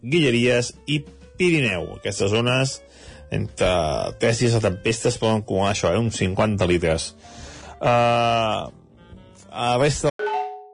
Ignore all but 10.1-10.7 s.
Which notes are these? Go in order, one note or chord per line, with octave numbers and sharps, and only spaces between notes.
G#4
A5
F#5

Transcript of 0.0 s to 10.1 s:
Guilleries i Pirineu. Aquestes zones, entre 3 dies de tempestes, poden acumular això, eh, uns 50 litres. Uh, a resta